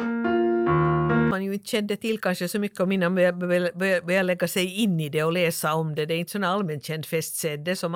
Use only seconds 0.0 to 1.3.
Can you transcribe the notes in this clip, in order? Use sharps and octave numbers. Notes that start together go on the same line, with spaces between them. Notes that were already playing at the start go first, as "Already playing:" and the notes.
Already playing: A#3
F4
D#2
A#3